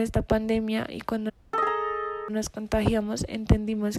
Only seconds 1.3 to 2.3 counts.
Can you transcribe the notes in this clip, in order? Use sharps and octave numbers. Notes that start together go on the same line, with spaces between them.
G#4 A4 D#5 A#5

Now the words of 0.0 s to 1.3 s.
esta pandemia y cuando